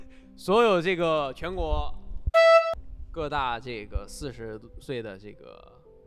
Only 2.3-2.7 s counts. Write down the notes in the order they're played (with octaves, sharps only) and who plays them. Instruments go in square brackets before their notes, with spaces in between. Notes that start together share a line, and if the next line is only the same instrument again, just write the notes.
[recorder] E5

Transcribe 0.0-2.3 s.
所有这个全国